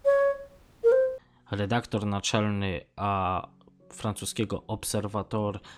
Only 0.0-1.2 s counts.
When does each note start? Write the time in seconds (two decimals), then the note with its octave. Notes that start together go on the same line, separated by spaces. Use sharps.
0.05 C#5
0.84 A#4
0.92 C5